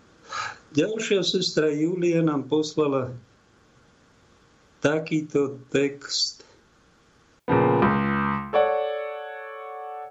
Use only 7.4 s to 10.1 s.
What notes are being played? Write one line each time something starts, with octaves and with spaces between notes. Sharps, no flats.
A#2 C#3 F3 B3
C#2
A4 C#5 D5 F#5